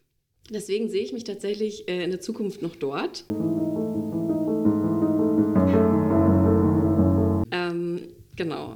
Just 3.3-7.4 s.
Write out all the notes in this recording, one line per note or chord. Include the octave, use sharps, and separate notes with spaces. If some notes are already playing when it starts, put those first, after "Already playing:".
Already playing: G#2 A3 D#4
E3
D#4
A3
G#2
E3
D#4
A3
G#2
E3
D#4
A3
G#2
F#2
A3
D#3
F#1
F#2
A3
D#3
F#1
F#2
A3